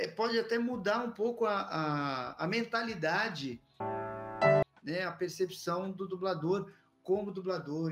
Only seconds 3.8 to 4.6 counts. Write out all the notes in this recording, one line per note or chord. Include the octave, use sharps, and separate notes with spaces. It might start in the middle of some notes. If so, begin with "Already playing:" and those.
Already playing: A2 G3 D4
D3 G3 D4 E5